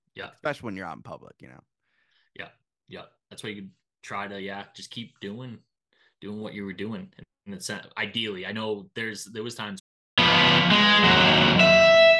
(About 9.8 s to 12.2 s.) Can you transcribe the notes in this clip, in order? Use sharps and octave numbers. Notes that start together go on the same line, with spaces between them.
F3 B3
G#3
D#2 F#3
E5